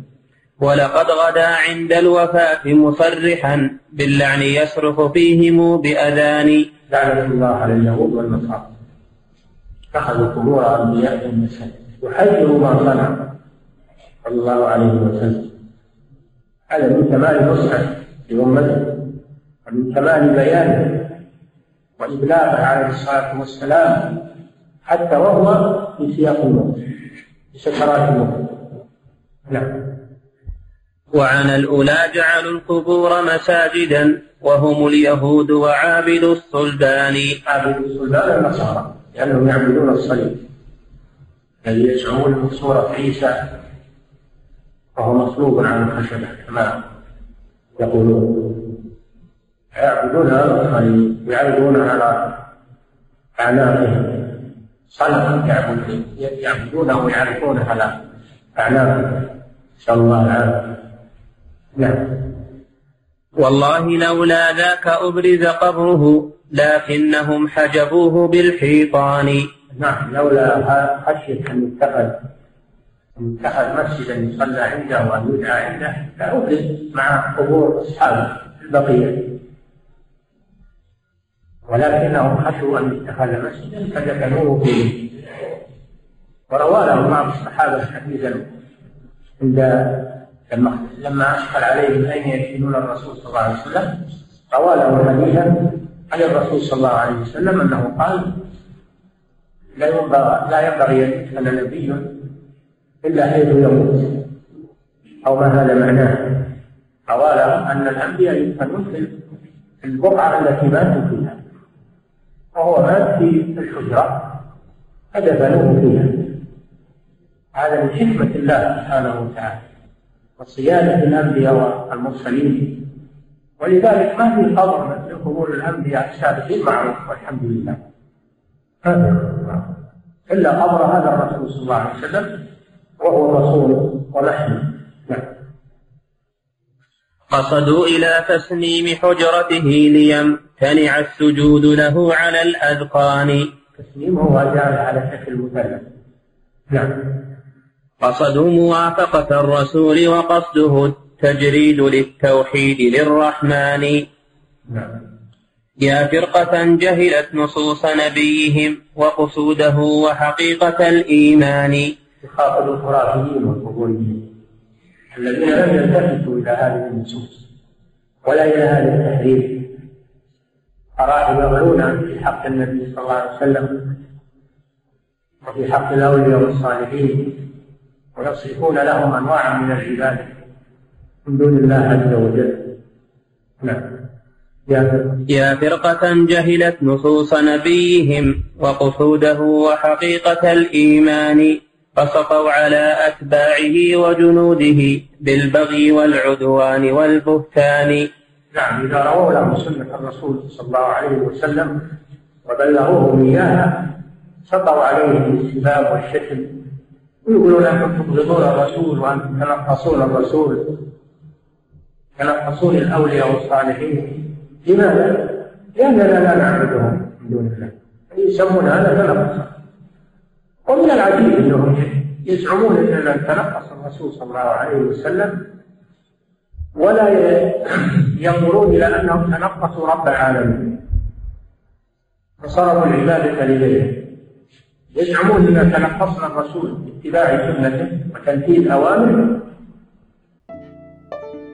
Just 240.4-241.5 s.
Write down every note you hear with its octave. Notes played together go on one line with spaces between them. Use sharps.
F2 D3 E5
D5
A4
D4